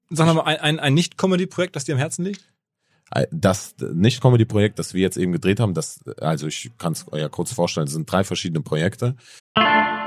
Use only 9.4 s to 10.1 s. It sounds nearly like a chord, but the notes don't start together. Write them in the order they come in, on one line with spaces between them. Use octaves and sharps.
A3 F4 D4